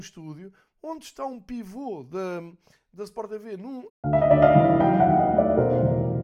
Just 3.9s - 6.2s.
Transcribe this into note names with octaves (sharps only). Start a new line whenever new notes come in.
D2 F5
E5
D#5
D2 D5 E5
D#5 F5
E3
F#3 F5 G5
E5 F#5
D#2
D#5 F5
A3
D5 E5
B2 A#4 C5
E2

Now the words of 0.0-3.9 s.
estúdio onde está um pivô da, da Sport TV num,